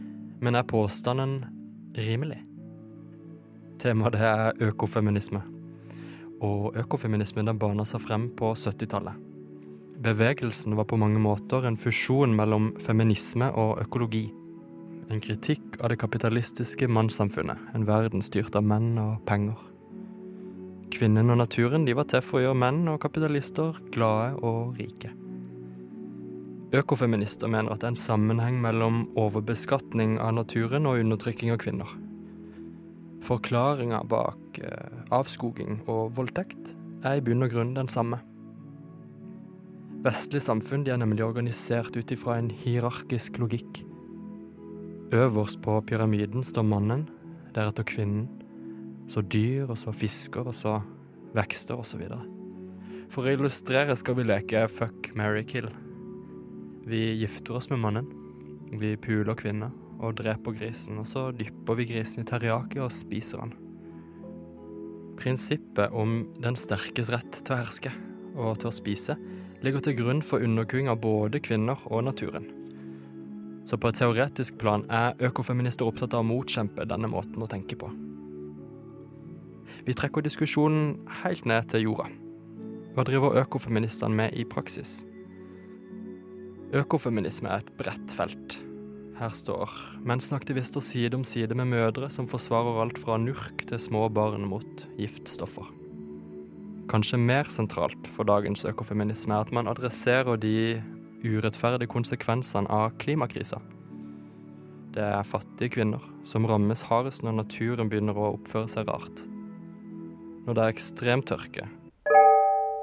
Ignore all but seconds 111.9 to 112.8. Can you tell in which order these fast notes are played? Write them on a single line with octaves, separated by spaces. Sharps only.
D5 A4 G5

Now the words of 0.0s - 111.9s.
Men er påstanden rimelig? Temaet er økofeminisme. Og økofeminismen den bana seg frem på 70-tallet. Bevegelsen var på mange måter en fusjon mellom feminisme og økologi. En kritikk av det kapitalistiske mannssamfunnet, en verden styrt av menn og penger. Kvinnen og naturen de var til for å gjøre menn og kapitalister glade og rike. Økofeminister mener at det er en sammenheng mellom overbeskatning av naturen og undertrykking av kvinner. Forklaringa bak eh, avskoging og voldtekt er i bunn og grunn den samme. Vestlige samfunn de er nemlig organisert ut ifra en hierarkisk logikk. Øverst på pyramiden står mannen, deretter kvinnen, så dyr, og så fisker, og så vekster, osv. For å illustrere skal vi leke fuck, marry, kill. Vi gifter oss med mannen. Vi puler kvinner og dreper grisen, og så dypper vi grisen i teriyaki og spiser han. Prinsippet om den sterkes rett til å herske og til å spise ligger til grunn for underkuing av både kvinner og naturen. Så på et teoretisk plan er økofeminister opptatt av å motkjempe denne måten å tenke på. Vi trekker diskusjonen helt ned til jorda. Hva driver økofeministene med i praksis? Økofeminisme er et bredt felt. Her står mensenaktivister side om side med mødre som forsvarer alt fra nurk til små barn mot giftstoffer. Kanskje mer sentralt for dagens økofeminisme er at man adresserer de urettferdige konsekvensene av klimakrisa. Det er fattige kvinner som rammes hardest når naturen begynner å oppføre seg rart. Når det er ekstremtørke,